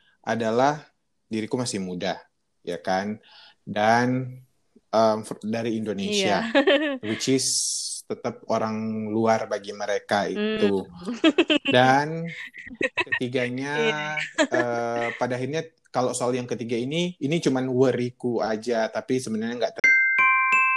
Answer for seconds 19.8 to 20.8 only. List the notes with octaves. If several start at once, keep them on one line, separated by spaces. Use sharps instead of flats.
G6 C7
C6 D7
C6 E7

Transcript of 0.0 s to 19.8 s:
adalah diriku masih muda ya kan? Dan fr- dari Iya. Indonesia which is tetap orang luar bagi mereka itu. Dan ketiganya eh, pada akhirnya kalau soal yang ketiga ini ini cuman worryku aja tapi sebenarnya nggak